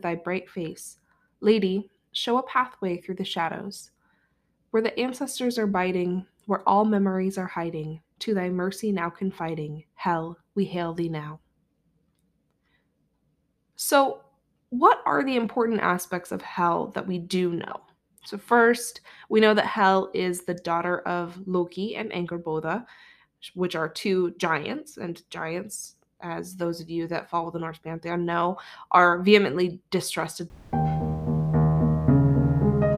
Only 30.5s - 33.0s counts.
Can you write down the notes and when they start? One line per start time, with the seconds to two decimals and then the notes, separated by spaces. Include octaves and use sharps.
30.73 D#2 G5
31.00 D#2
31.27 D#2
31.54 D#2
31.80 D#2
32.08 C#3
32.35 D#2
32.62 G#3
32.82 D#5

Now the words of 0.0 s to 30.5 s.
thy bright face. Lady, show a pathway through the shadows. Where the ancestors are biding, where all memories are hiding, to thy mercy now confiding, Hel, we hail thee now. So, what are the important aspects of Hel that we do know? So, first, we know that Hel is the daughter of Loki and Angrboda, which are two giants, and giants, as those of you that follow the Norse pantheon know, are vehemently distrusted